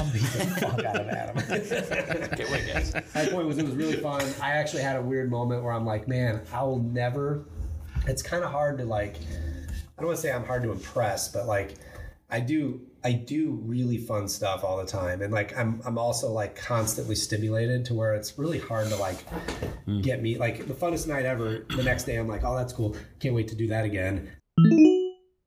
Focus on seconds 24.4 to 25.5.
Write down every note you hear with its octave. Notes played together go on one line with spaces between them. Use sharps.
E3
A3
E4
D#4
F#4